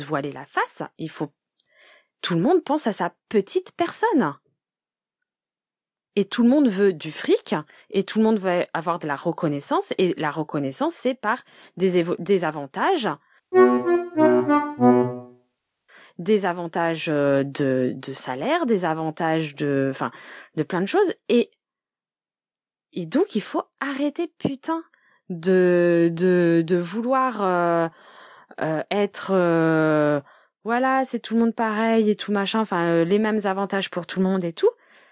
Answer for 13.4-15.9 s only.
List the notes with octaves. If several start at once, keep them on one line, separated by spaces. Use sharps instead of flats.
B2 F#4
F4
B2 D#4
D4
B2 B3